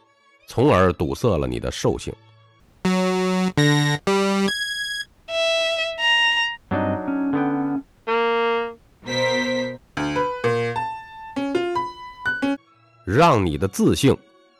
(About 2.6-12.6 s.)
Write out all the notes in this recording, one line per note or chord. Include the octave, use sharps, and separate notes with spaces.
F#3
D3 A#6
G3
G#6
E5
A#5
G2 F#3 C4 D4 D#4 D#5
C#4
D3 B3 G5
A#3
B2 A#4 C5 B6
D2
B4
A#2
A5
C#4
F4
B5
F#6
C#4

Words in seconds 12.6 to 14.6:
让你的自性